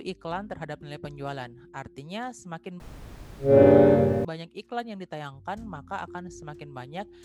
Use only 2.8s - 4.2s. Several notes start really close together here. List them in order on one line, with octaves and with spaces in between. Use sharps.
C#3 A#2 G2